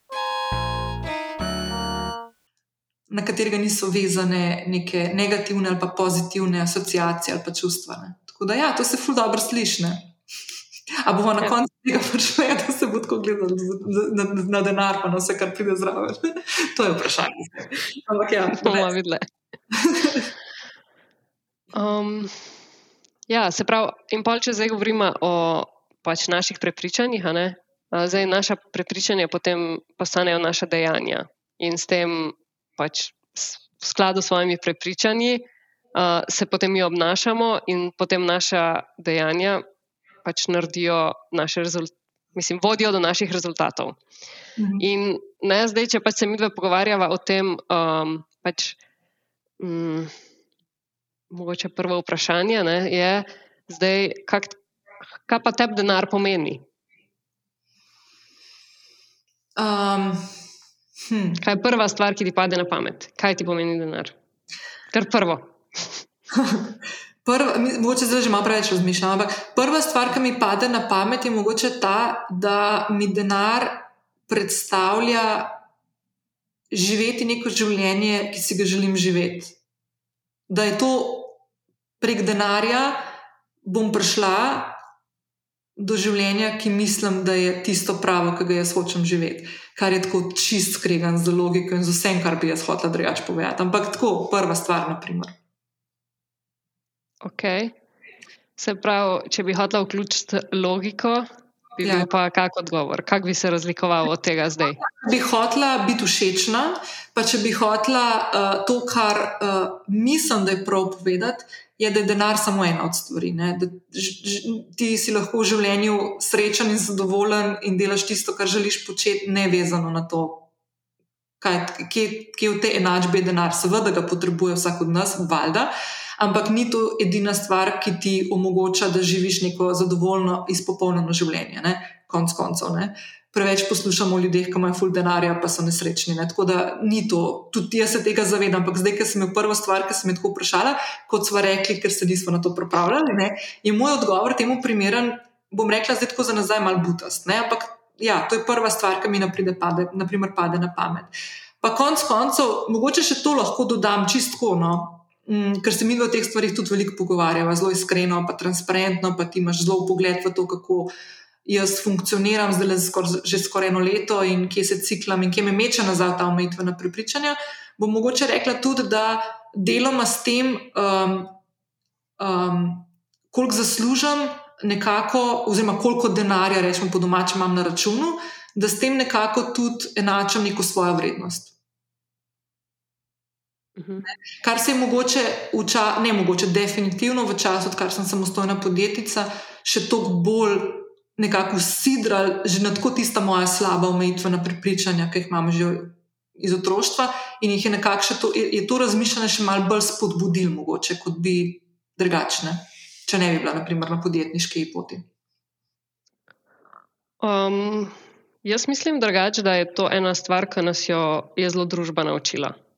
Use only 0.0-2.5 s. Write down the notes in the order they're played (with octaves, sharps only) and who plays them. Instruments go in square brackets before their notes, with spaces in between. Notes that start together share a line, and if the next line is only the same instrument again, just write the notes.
[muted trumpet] C5 [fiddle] G#5 A#5
[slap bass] A#1
[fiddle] D#4 E4
[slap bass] D2 F#3 [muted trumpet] E5 [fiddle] F#6
[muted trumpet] A#3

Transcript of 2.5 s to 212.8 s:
na katerega niso vezane neke negativne ali pa pozitivne asociacije ali pa čustva. Ne. Tako da, ja, to se ful dobro sliši. A bomo na ja. koncu tega prišli, da se bo tako gledalo na, na, na denar, pa na vse, kar pride zraven. to je vprašanje. Ampak ja, bomo videli. Um, ja, se pravi, in pol, če zdaj govorimo o pač naših prepričanjih, zdaj naša prepričanja potem postanejo naša dejanja. In s tem pač v skladu s svojimi prepričanji, uh, se potem mi obnašamo in potem naša dejanja pač naredijo naše rezultate. mislim, vodijo do naših rezultatov. Mhm. In ne, zdaj, če pač se mi dve pogovarjava o tem, um, pač, mm, mogoče prvo vprašanje ne, je, zdaj, kak, kaj pa tebi denar pomeni? Um, hm. Kaj je prva stvar, ki ti pade na pamet? Kaj ti pomeni denar? Kar prvo. Prva, mogoče zdaj že malo preveč razmišljam, ampak prva stvar, ki mi pade na pamet, je mogoče ta, da mi denar predstavlja živeti neko življenje, ki si ga želim živeti. Da je to prek denarja, bom prišla do življenja, ki mislim, da je tisto pravo, ki ga jaz hočem živeti. Kar je tako čist skregan z logiko in z vsem, kar bi jaz hotela drugače povedati. Ampak tako, prva stvar, naprimer. Okay. Se pravi, če bi hotela vključiti logiko, bi Ja. bil pa kak odgovor? Kako bi se razlikoval od tega zdaj? bi hotela biti všečna, pa če bi hotela uh, to, kar uh, mislim, da je prav povedati, je, da je denar samo ena od stvari. ne. Da, ti si lahko v življenju srečen in zadovoljen in delaš tisto, kar želiš početi, ne vezano na to. Kaj, kje, kje v tej enačbi je denar, seveda ga potrebuje vsak od nas, valjda, ampak ni to edina stvar, ki ti omogoča, da živiš neko zadovoljno, izpopolnjeno življenje, ne? konc koncev. Ne? Preveč poslušamo o ljudeh, ki imajo ful denarja, pa so nesrečni. Ne? Tako da ni to, tudi jaz se tega zavedam. Ampak zdaj, ker sem imel prvo stvar, ki sem jo tako vprašala, kot smo rekli, ker se nismo na to pripravljali, ne? je moj odgovor temu primeren. Bom rekla zdaj tako za nazaj, malo butast. Ne? Ampak ja, to je prva stvar, ki mi napride, pade, naprimer, pade na pamet. Pa konc koncev, mogoče še to lahko dodam čistko, no? mm, ker se mi o teh stvarih tudi veliko pogovarjava, zelo iskreno, pa transparentno, pa ti imaš zelo pogled v to, kako jaz funkcioniram zdaj le skor, že skoraj eno leto in kje se ciklam in kje me meče nazaj ta omejitvena prepričanja. Bom mogoče rekla tudi, da deloma s tem, um, um, koliko zaslužim, nekako, oziroma koliko denarja, rečemo po domačem, imam na računu, da s tem nekako tudi enačam neko svojo vrednost. Mhm. Kar se je mogoče, ča, ne mogoče, definitivno v času, odkar sem samostojna podjetnica, še toliko bolj nekako sidral, že na tako tista moja slaba omejitvena prepričanja, ki jih imam že iz otroštva, in jih je nekako še to, je, to razmišljanje še malo bolj spodbudil, mogoče, kot bi drugačne, če ne bi bila, naprimer, na podjetniški poti. Um, jaz mislim drugače, da je to ena stvar, ki nas jo je zelo družba naučila.